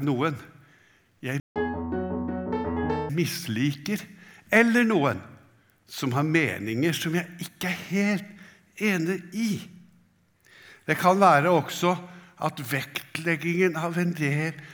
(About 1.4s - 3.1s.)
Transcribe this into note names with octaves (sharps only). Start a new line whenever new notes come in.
E2 G#4
E2
F#3 F#4
E2
F#3 F#4
E2
A4
E2
G#4
D#3
A4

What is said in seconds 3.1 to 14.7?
misliker, eller noen som har meninger som jeg ikke er helt enig i. Det kan være også at vektleggingen av en del